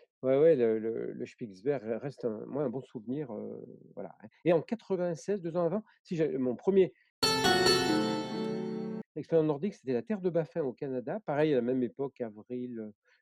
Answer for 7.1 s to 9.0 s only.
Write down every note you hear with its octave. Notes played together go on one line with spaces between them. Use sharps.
C3 A4
F#3 A#3 F4 F#4
C3 A4
D#3 A3 C4 D#4
D#3
F#3 A3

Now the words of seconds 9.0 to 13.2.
expérience nordique, c'était la Terre de Baffin au Canada. Pareil, à la même époque, avril, heu,